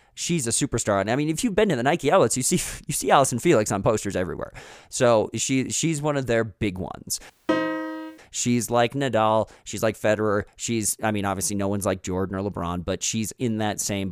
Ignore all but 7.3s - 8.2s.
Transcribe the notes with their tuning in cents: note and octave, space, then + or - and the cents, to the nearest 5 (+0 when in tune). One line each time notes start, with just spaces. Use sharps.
D#4 +30 C5 -10